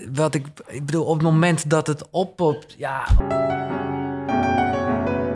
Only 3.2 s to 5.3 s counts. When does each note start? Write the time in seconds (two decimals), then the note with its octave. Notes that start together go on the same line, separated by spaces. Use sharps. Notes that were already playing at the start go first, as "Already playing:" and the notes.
Already playing: F#2 C#3 G3 C#4
3.31 E5
3.50 F#5
3.70 F#2 C#3 G3 C#4
4.28 F#1 E2 B2 A3 C#4 G5
4.43 G5
4.58 F#5
4.73 C#5
4.87 F#1 E2 B2 A3 C#4
5.07 B4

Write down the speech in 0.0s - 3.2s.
wat ik, ik bedoel, op het moment dat het oppopt, ja,